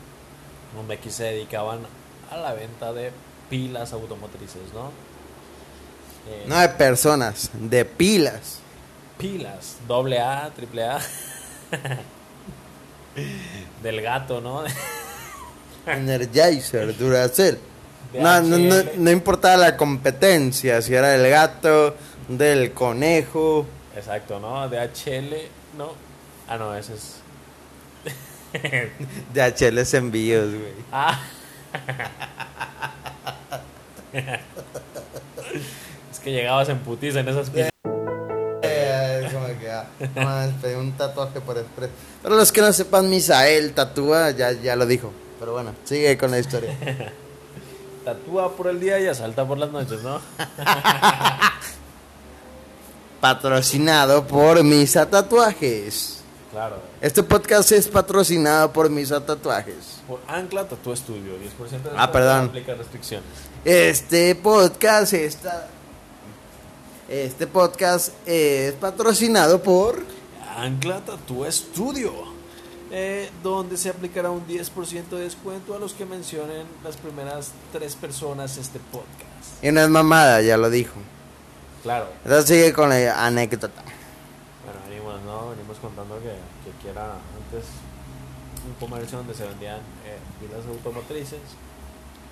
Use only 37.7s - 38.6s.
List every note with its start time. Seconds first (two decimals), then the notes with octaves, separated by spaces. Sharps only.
37.84 A2 E3 A3 A4
38.07 B4
38.29 A4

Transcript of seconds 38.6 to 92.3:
es como que, ah, pedí un tatuaje por express. Para los que no sepan, Misael tatúa, ya, ya lo dijo. Pero bueno, sigue con la historia. Tatúa por el día y asalta por las noches, ¿no? patrocinado por Misa Tatuajes. Claro. Este podcast es patrocinado por Misa Tatuajes. Por Ancla Tatu Studio, 10% de ah, perdón. aplica restricciones. Este podcast está. Este podcast es patrocinado por Ancla Tatu Studio. Eh, donde se aplicará un 10% de descuento a los que mencionen las primeras tres personas este podcast. Y no es mamada, ya lo dijo. Claro. Entonces sigue con la anécdota. Bueno, venimos, ¿no? Venimos contando que, que aquí era antes un comercio donde se vendían eh, pilas automotrices,